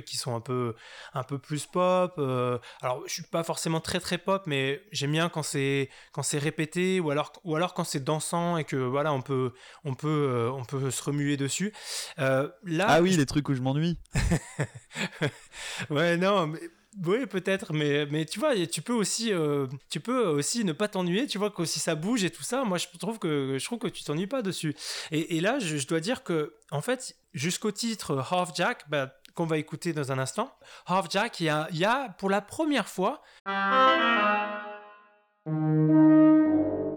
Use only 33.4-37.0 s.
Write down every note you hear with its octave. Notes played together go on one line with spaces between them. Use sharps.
G3
C4
E4
A#3
G#3
D#3
D#4
G1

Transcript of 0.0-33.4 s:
qui sont un peu un peu plus pop. Euh, alors je suis pas forcément très très pop mais j'aime bien quand c'est quand c'est répété ou alors ou alors quand c'est dansant et que voilà on peut on peut euh, on peut se remuer dessus. Euh, là ah oui les trucs où je m'ennuie. ouais non mais oui, peut-être, mais, mais tu vois, tu peux aussi, euh, tu peux aussi ne pas t'ennuyer. Tu vois que si ça bouge et tout ça, moi je trouve que je trouve que tu t'ennuies pas dessus. Et, là, je, dois dire que, en fait, jusqu'au titre Half Jack, bah, qu'on va écouter dans un instant, Half Jack, il y a, pour la première fois,